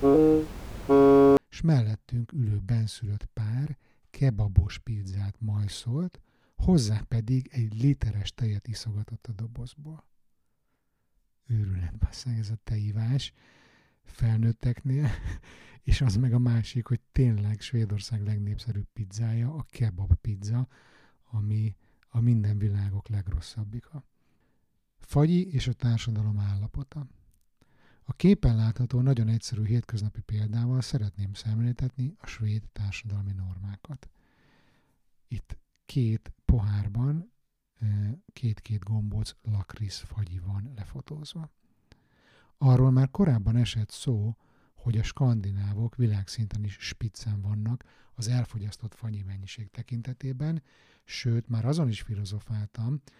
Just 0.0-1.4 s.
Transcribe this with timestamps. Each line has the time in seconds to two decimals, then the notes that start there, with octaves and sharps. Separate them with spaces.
0.03 C#3
0.15 D#3
0.89 C#3